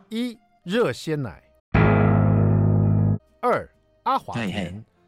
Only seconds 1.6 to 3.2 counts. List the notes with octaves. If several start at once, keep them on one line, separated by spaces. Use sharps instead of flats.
G#1 E2